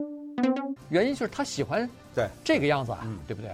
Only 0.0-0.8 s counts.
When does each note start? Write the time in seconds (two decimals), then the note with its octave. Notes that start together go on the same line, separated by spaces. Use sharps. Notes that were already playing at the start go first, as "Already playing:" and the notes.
Already playing: D4
0.38 B3
0.43 C4
0.56 C#4